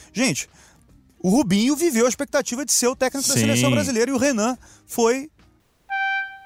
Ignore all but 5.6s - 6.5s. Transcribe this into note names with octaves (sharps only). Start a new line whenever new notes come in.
G5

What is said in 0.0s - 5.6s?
Gente, o Rubinho viveu a expectativa de ser o técnico Sim. da seleção brasileira e o Renan foi